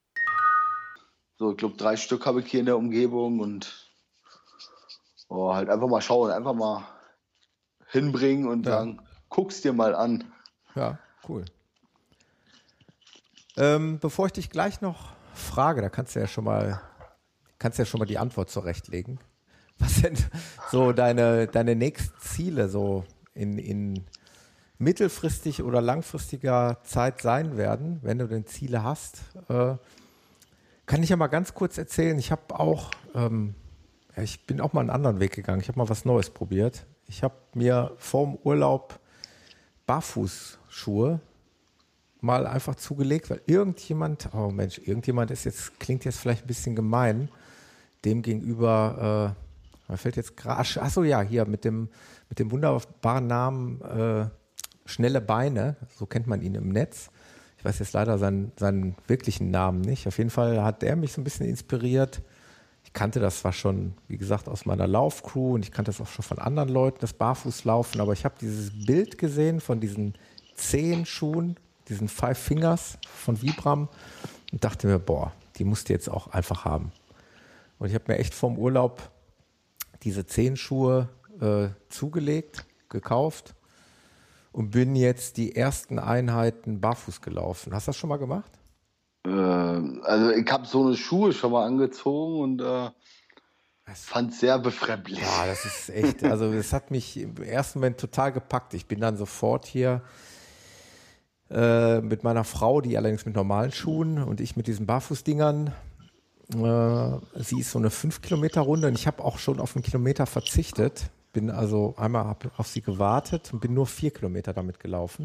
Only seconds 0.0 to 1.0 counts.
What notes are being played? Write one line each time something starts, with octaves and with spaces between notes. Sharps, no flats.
A#6
D#6
F#6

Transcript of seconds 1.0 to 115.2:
so, ich glaube, drei Stück habe ich hier in der Umgebung und oh, halt einfach mal schauen, einfach mal hinbringen und ja. sagen, guck's dir mal an. Ja, cool. Ähm, bevor ich dich gleich noch frage, da kannst du ja schon mal, kannst ja schon mal die Antwort zurechtlegen. Was sind so deine, deine nächsten Ziele so in, in mittelfristig oder langfristiger Zeit sein werden, wenn du denn Ziele hast? Äh, kann ich ja mal ganz kurz erzählen. Ich habe auch, ähm, ja, ich bin auch mal einen anderen Weg gegangen. Ich habe mal was Neues probiert. Ich habe mir vorm Urlaub Barfußschuhe mal einfach zugelegt, weil irgendjemand, oh Mensch, irgendjemand ist jetzt, klingt jetzt vielleicht ein bisschen gemein, dem gegenüber, äh, mir fällt jetzt gerade, achso ja, hier mit dem, mit dem wunderbaren Namen äh, Schnelle Beine, so kennt man ihn im Netz. Ich weiß jetzt leider seinen, seinen wirklichen Namen nicht. Auf jeden Fall hat der mich so ein bisschen inspiriert, kannte das zwar schon, wie gesagt, aus meiner Laufcrew und ich kannte das auch schon von anderen Leuten, das Barfußlaufen, aber ich habe dieses Bild gesehen von diesen zehn Schuhen, diesen Five Fingers von Vibram und dachte mir, boah, die musst du jetzt auch einfach haben. Und ich habe mir echt vom Urlaub diese zehn Schuhe äh, zugelegt, gekauft und bin jetzt die ersten Einheiten barfuß gelaufen. Hast du das schon mal gemacht? Äh, also ich habe so eine Schuhe schon mal angezogen und äh, fand es sehr befremdlich. Ja, das ist echt, also es hat mich im ersten Moment total gepackt. Ich bin dann sofort hier äh, mit meiner Frau, die allerdings mit normalen Schuhen und ich mit diesen Barfußdingern. Äh, sie ist so eine 5 Kilometer Runde und ich habe auch schon auf einen Kilometer verzichtet. Bin also einmal hab auf sie gewartet und bin nur vier Kilometer damit gelaufen.